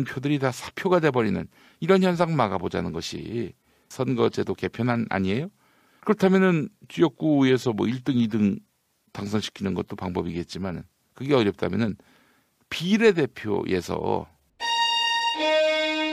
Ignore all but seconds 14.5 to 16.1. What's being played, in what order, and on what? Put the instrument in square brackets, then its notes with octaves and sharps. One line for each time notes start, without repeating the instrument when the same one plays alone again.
[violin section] A#5
D#4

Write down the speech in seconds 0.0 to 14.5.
표들이 다 사표가 돼버리는 이런 현상 막아보자는 것이 선거제도 개편안 아니에요? 그렇다면은 지역구에서 뭐 1등, 2등 당선시키는 것도 방법이겠지만 그게 어렵다면은 비례대표에서